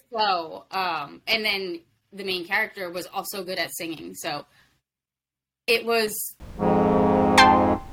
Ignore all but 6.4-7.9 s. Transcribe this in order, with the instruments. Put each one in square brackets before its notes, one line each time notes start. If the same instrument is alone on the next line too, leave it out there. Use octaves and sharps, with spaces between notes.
[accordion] F2 G#2
[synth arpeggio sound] G5 A5 C6